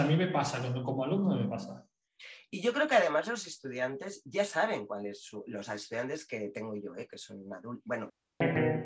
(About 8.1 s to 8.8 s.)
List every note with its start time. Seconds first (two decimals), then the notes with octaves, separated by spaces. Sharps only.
8.40 C#3 E3
8.55 B2 D#3